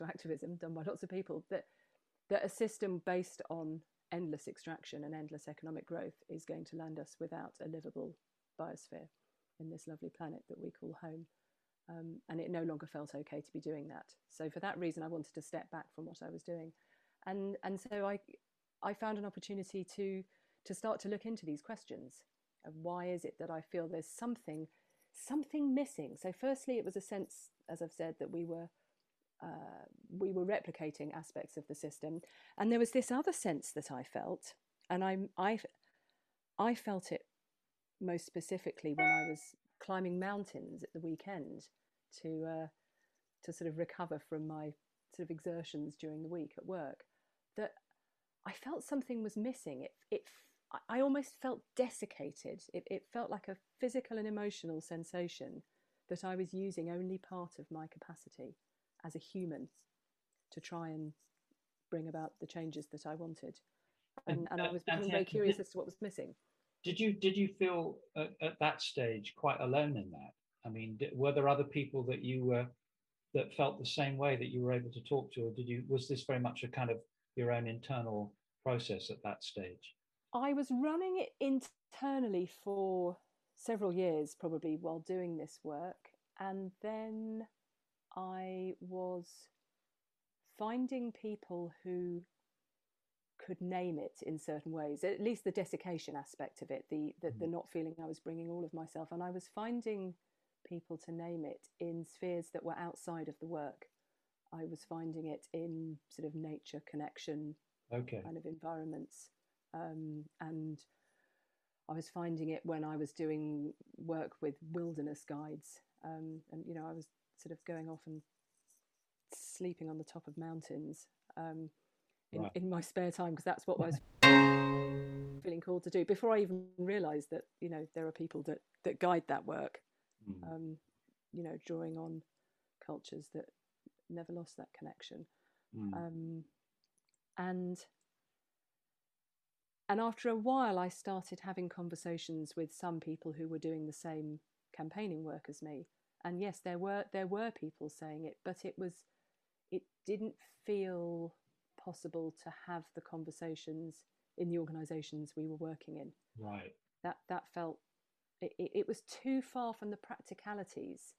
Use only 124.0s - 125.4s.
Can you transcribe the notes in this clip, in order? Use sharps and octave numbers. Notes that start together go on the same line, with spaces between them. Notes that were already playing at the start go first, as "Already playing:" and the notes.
C#3 C5 A#5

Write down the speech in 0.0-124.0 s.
to activism done by lots of people, that that a system based on endless extraction and endless economic growth is going to land us without a livable biosphere in this lovely planet that we call home. Um, and it no longer felt okay to be doing that. So for that reason, I wanted to step back from what I was doing, and and so I I found an opportunity to to start to look into these questions. Why is it that I feel there's something something missing? So firstly, it was a sense, as I've said, that we were uh, we were replicating aspects of the system. And there was this other sense that I felt, and I, I, I felt it most specifically when I was climbing mountains at the weekend to, uh, to sort of recover from my sort of exertions during the week at work, that I felt something was missing. It, it, I almost felt desiccated. It, it felt like a physical and emotional sensation that I was using only part of my capacity as a human to try and bring about the changes that I wanted. And, and, I was becoming very curious as to what was missing. Did you did you feel at, at that stage quite alone in that? I mean, were there other people that you were that felt the same way that you were able to talk to, or did you was this very much a kind of your own internal process at that stage? I was running it internally for several years, probably while doing this work, and then I was finding people who could name it in certain ways, at least the desiccation aspect of it, the, the, mm-hmm. the not feeling I was bringing all of myself. And I was finding people to name it in spheres that were outside of the work. I was finding it in sort of nature connection okay. kind of environments. Um, and I was finding it when I was doing work with wilderness guides. Um, and, you know, I was sort of going off and sleeping on the top of mountains um, in, right. in my spare time because that's what I was